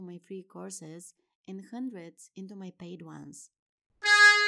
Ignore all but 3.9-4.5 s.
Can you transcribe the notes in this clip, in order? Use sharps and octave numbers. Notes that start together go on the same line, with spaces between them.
G#4